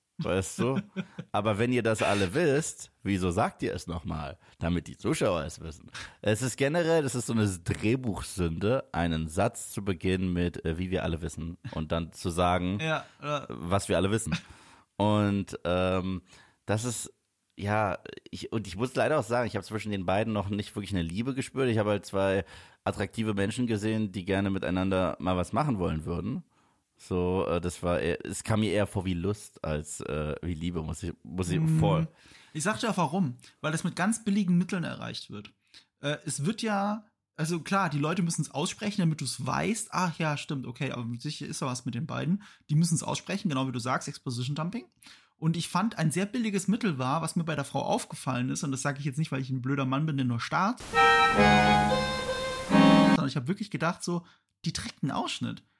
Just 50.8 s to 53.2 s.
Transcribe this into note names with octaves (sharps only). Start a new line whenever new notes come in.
A#4 G5 E6
D2 G#2 G#3 G#4 F#5
C5
C5
E3 F#3 G#3 C4 C#4 D#4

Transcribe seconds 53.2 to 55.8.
sondern ich habe wirklich gedacht, so, die trägt einen Ausschnitt.